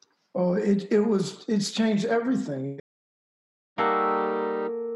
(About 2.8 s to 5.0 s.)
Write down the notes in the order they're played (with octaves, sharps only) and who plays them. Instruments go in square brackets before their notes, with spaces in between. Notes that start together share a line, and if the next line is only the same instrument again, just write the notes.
[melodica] G3 D#4 G4 [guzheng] A#3 F#4 A4